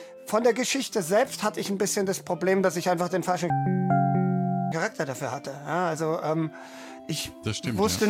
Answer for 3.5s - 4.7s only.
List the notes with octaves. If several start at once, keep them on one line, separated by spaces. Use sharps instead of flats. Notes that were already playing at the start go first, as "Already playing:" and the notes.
Already playing: C#3 G5
F#3
C#3 F5
F#3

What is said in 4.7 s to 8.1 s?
Charakter dafür hatte. Ja, also ähm, ich stimmt, wusste ja.